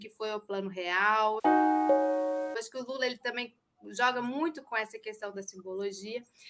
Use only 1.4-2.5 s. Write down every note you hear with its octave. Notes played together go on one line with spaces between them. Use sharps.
D#4 F#4 G#5
C#5